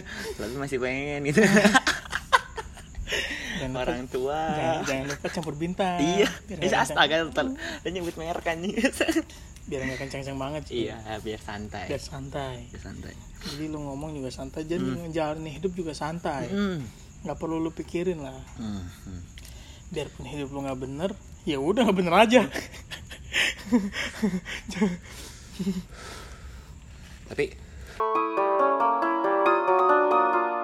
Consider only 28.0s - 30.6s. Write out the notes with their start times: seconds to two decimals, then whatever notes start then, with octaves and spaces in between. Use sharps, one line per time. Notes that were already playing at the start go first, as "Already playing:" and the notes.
Already playing: A3 B5 C#6
28.15 E4 D#6
28.37 G3
28.59 C#4
28.80 A#3
29.02 E4
29.24 G3
29.46 F4 D#6
29.68 F#3
29.79 D#6
29.89 D4
30.11 A#3 D#6
30.33 F4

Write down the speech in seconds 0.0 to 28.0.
tapi masih pengen gitu jangan lupa, orang tua jangan, jangan lupa campur bintang. iya bisa astaga total dan nyebut merek kan biar nggak kencang-kencang banget. cuy. iya biar santai Biar santai. biar santai Jadi lu ngomong juga santai. Jadi ngejalanin hidup juga santai. hmm. Nggak perlu lu pikirin lah. Hmm. hmm. biarpun hidup lu nggak bener ya udah nggak bener aja tapi